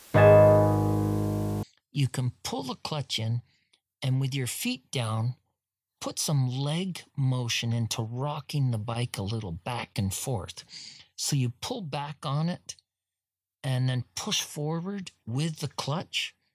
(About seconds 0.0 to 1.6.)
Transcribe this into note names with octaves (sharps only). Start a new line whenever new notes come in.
G#1 B4 D#5 G#5 A6 E7